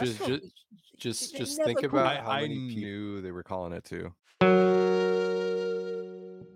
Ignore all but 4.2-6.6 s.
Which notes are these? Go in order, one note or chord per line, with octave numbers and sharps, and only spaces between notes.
F#3 A#4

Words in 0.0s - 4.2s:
Just, not- just, just, just think about I, how I many people. they were calling it too.